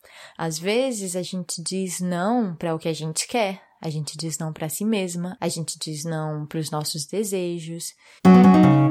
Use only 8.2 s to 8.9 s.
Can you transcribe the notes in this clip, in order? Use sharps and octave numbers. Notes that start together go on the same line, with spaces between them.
F#3 C#4
B3
F#3 C#4
D#4
C#3